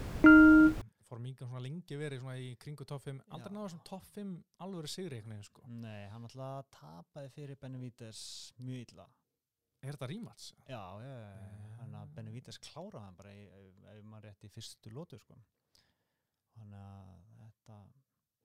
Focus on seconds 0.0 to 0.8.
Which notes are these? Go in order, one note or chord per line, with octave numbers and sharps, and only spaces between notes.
D#4 F6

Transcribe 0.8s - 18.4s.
fór svona lengi verið svona í kringu 5 aldrei Já. náður svona topp 5 alvöru sigri veginn sko. Nei, hann alltaf tapaði fyrir Benavides mjög illa. Er þetta rímats? Já, já, já, Já. hann að Benavides kláraði hann bara í, ef, maður rétt í fyrstu lótu sko. hann að þetta